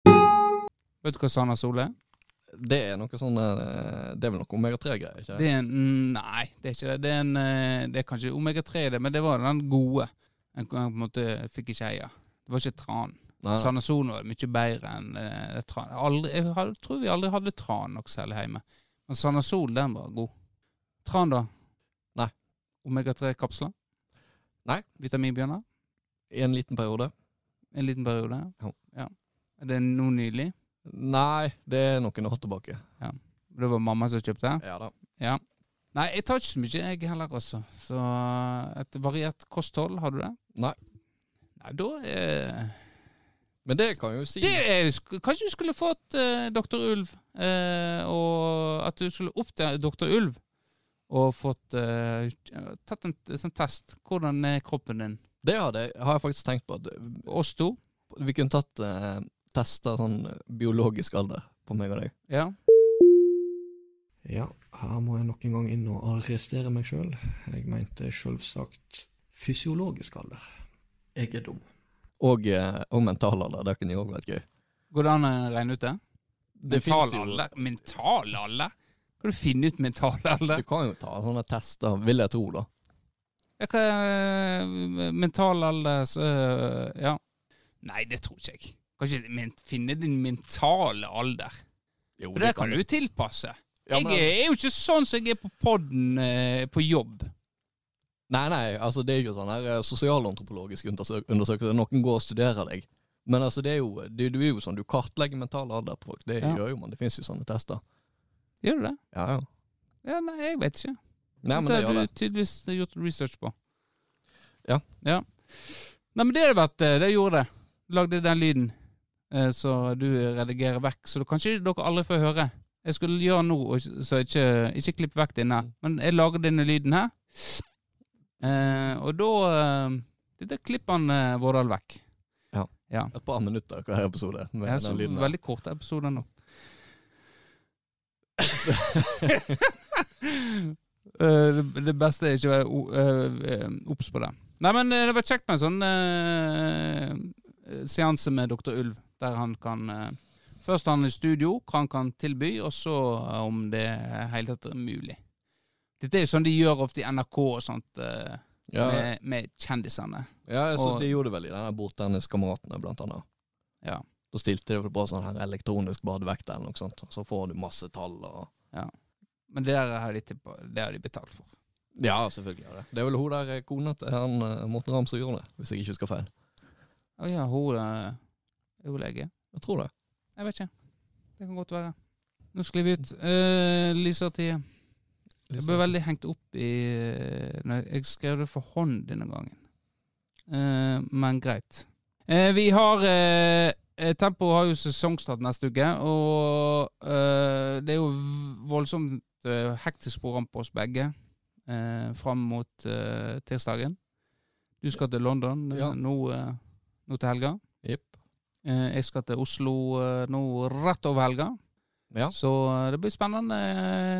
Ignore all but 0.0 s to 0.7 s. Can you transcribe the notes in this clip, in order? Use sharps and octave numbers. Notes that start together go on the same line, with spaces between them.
G#4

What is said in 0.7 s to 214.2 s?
Vet du hva Sanasol er? Det er noe sånn eh, Det er vel noe omega-3-greier, ikke Det en, Nei, det er ikke det. Det er, en, eh, det er kanskje omega-3, det, men det var den gode. den på en måte fikk ikke eie. Det var ikke tran. Nei, var mye bedre enn eh, tran. Aldri, jeg tror vi aldri hadde tran nok særlig hjemme. Men Sanasol, den var god. Tran, da? Nei. Omega-3-kapsler? Nei. Vitaminbjørner? I en liten periode. En liten periode? Ja. Er det nå nylig? Nei, det er noen år tilbake. Ja. Det var mamma som kjøpte? Ja da. Ja. Nei, jeg tar ikke så mye, jeg heller, også. Så et variert kosthold, har du det? Nei. Nei, da er Men det kan jo si det er, Kanskje du skulle fått eh, Dr. Ulv, eh, og at du skulle opp til Dr. Ulv og fått eh, tatt en sånn test. Hvordan er kroppen din? Det jeg- har jeg faktisk tenkt på. At Oss to? vi kunne tatt eh, tester sånn biologisk alder på meg og deg. Ja. Ja, her må jeg nok en gang inn og arrestere meg sjøl. Jeg mente sjølsagt fysiologisk alder. Jeg er dum. Og, eh, og mental alder. Det kunne jo òg vært gøy. Går det an å regne ut det? Det Mental alder? Mental alder? Kan du finne ut mental alder? Du kan jo ta sånne tester, vil jeg tro, da. Ja, hva er mental alder så Ja. Nei, det tror ikke jeg. Kan ikke men, finne din mentale alder. Jo, For det kan du tilpasse. Ja, jeg er jo ikke sånn som jeg er på podden eh, på jobb. Nei, nei, altså det er jo sånn her eh, sosialantropologisk undersøk undersøkelse. Noen går og studerer deg. Men altså det er jo, det, du er jo sånn, du kartlegger mental alder på folk. Det Ja. gjør jo man. Det finnes jo sånne tester. Gjør du det? Ja, ja. Ja, Nei, jeg vet ikke. Nei, men det har du det. tydeligvis gjort research på. Ja. ja. Nei, men det har det vært. eh, Det gjorde det. Lagde den lyden så du redigerer vekk. Så kanskje dere aldri får høre. Jeg skulle gjøre ikke- så ikke, ikke klipp vekk denne. Men jeg lager denne lyden her. Eh, og da eh, Dette klipper han eh, Vårdal vekk. Ja. ja. Et par minutter hver episode med Ja, så den lyden. her. veldig korte episoder nå. Eh, det, beste er ikke å være eh, eh, obs på det. Nei, men eh, det var kjekt med en sånn eh, seanse med Dr. Ulv, der han kan eh, Først han i studio, hva han kan tilby, og så eh, om det hele tatt er mulig. Dette er jo sånn de gjør ofte i NRK og sånt, eh, Ja, med, med kjendisene. ja så og- de gjorde det vel i denne Bordtenniskameratene, blant annet. Ja. Da stilte de på sånn her elektronisk badevekt eller noe sånt. Så får du masse tall og Men det der har de, tippa- det har de betalt for. Ja, selvfølgelig det. Det er vel hun der kona til han Morten Ramm som gjorde det, hvis jeg ikke husker feil. Å ja, hun eh, er hun lege? Jeg tror det. Jeg vet ikke. Det kan godt være. Nå sklir vi ut. Uh, Lisa Tie. Jeg ble veldig hengt opp i eh, når Jeg skrev det for hånd denne gangen. Uh, men greit. Uh, vi har eh, eh, Tempo har jo sesongstart neste uke, og eh, det er jo voldsomt eh, hektisk program på oss begge eh, fram mot eh, tirsdagen. Du skal til London eh, Ja. nå, eh, nå til helga. Jepp. Eh, jeg skal til Oslo eh, nå rett over helga. Ja. Så eh, det blir spennende